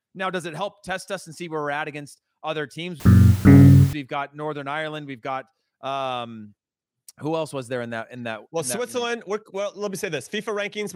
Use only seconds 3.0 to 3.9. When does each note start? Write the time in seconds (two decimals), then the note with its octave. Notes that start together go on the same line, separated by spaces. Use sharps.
3.05 F#2 A#2
3.45 G2 C#3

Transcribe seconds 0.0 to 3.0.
Now, does it help test us and see where we're at against other teams?